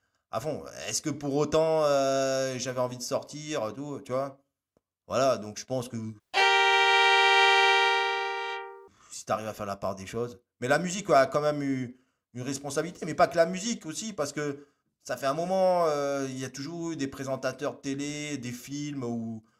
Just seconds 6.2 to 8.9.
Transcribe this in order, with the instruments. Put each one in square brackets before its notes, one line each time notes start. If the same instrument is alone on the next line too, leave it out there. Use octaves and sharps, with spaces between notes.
[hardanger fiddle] G4 A#4